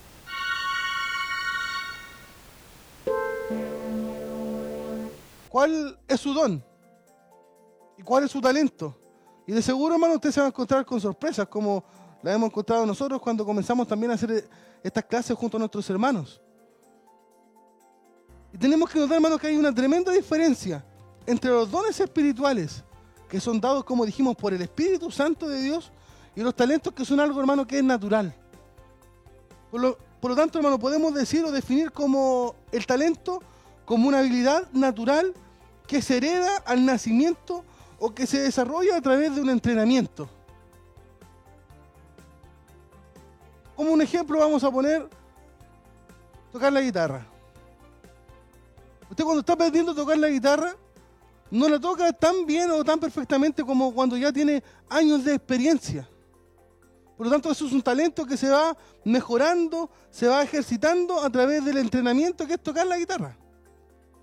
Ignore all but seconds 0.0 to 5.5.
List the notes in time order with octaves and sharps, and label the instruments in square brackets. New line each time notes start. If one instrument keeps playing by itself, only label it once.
[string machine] C#6 F6 F#6 A#6 C#7
[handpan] A4 A#4 C5
[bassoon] D2 [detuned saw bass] A3